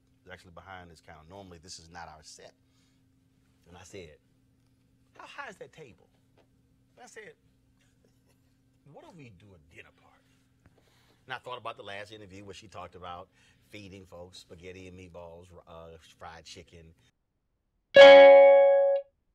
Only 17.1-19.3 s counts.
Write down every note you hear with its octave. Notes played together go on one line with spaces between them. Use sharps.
C#5 F#5 G#5